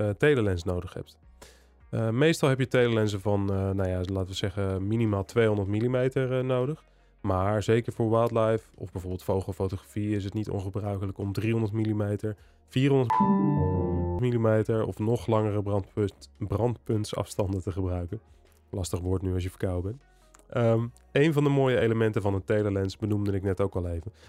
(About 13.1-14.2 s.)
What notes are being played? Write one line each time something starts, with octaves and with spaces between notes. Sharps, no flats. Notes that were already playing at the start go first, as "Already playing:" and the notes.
Already playing: A5 B5
G3
D3
F#2
F2
F2